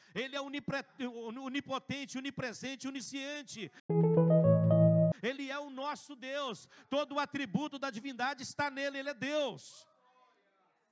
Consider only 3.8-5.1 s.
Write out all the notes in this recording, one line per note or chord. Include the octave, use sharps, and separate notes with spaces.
E3 G#4
A4
E3 B4
D#5
A2 C#5
E3 D#5